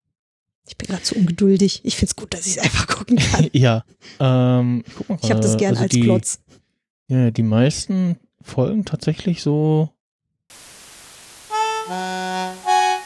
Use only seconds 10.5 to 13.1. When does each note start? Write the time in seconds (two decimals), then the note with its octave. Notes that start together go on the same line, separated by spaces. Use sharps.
11.52 A4
11.88 F#3
12.66 F#4 G#5